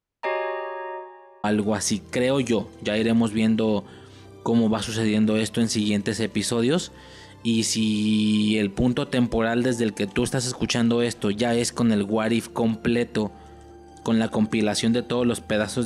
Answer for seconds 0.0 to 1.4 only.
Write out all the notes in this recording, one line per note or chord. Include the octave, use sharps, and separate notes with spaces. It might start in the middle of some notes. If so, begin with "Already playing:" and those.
F#4 G4 C#5 D#5 G#5 A#5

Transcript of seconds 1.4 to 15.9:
algo así, creo yo. Ya iremos viendo cómo va sucediendo esto en siguientes episodios y si el punto temporal desde el que tú estás escuchando esto ya es con el What If completo, con la compilación de todos los pedazos